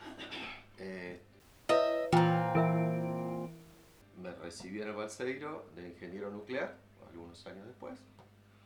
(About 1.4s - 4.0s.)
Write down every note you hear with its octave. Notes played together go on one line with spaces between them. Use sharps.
E4 B4 C#5 D#5 E5
A#2 E3 C4 F4 G5 A#5
E3 E4 A#4 E5 D7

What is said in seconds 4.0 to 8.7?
me recibí en el Balseiro de ingeniero nuclear, algunos años después.